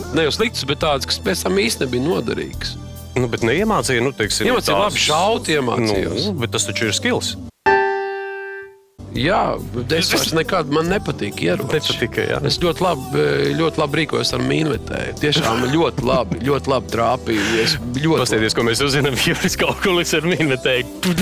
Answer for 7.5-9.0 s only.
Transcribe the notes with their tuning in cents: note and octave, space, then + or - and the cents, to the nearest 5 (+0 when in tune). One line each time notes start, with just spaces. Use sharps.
G4 +0 A5 +0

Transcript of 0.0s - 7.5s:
Ne jau sliktas, bet tādas, kas pēc tam īstenībā nebija noderīgas. Nu, bet neiemācīja, nu, teiksim, Iemācījos labi šaut, iemācījos. Nu, bet tas taču ir skills.